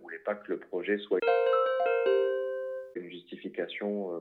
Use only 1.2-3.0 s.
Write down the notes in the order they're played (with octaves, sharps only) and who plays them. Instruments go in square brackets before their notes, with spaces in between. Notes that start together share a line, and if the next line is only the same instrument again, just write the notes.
[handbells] A#4
[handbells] C5 [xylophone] F5
[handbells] C5
[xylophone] E6
[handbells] C5
[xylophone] F5
[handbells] A#4
[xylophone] G4 [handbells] C5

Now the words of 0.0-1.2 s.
voulait pas que le projet soit